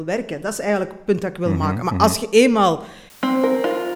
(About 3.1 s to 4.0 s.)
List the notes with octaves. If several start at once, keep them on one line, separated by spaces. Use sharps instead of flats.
C4
A#4
F4